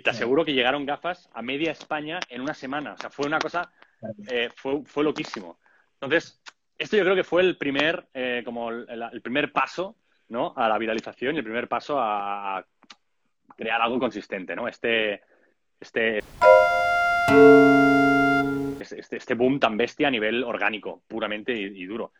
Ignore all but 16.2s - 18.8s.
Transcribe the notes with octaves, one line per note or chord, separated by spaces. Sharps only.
C5 D#5 F5 B5
C#3 A3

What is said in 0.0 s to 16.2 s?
te aseguro que llegaron gafas a media España en una semana. O sea, fue una cosa, eh, fue, fue loquísimo. Entonces, esto yo creo que fue el primer, eh, como el, primer paso, ¿no? A la viralización y el primer paso a crear algo consistente, ¿no? Este, este,